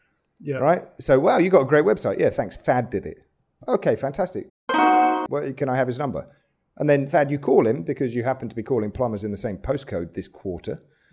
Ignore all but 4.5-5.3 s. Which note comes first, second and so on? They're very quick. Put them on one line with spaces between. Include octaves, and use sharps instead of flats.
C5 D#4 F#4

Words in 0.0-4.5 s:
Yeah. Right? So, wow, you got a great website. Yeah, thanks. Thad did it. Okay, fantastic.